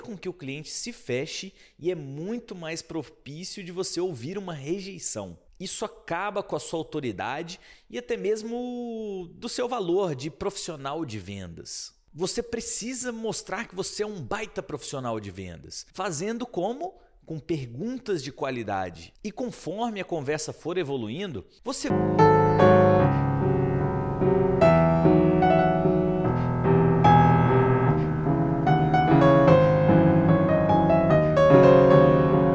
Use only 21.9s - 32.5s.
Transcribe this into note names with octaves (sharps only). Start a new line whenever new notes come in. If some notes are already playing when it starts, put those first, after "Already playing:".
Already playing: G#1 G#2 F#3
G#1 A4
G#2 F#3 C#5
C#2
C3 F#3
C#2
C3 F#3
E2 E5
D#3 F#3
E2 F#5
E5
F#5
D#3 F#3
E1
E2 C3
E1 G#5
E2 C3
D#2
C#3 E3
D#2 F#5
F#5
C#3 E3
C#5
G#1 C5
F#2 E3
G#1 C#5
D#5
F#2 E3 G#5
E5
D#2 D#5
C#5
C#3 F#3
C5
D#2 C#5
C#3 F#3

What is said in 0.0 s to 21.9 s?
com que o cliente se feche e é muito mais propício de você ouvir uma rejeição. Isso acaba com a sua autoridade e até mesmo do seu valor de profissional de vendas. Você precisa mostrar que você é um baita profissional de vendas, fazendo como com perguntas de qualidade. E conforme a conversa for evoluindo, você